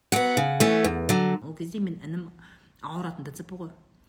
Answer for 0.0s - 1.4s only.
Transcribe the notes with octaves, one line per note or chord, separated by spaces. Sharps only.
F#3 B3 F#5
C#3
E3 A3 C#4
E2
D3 F#3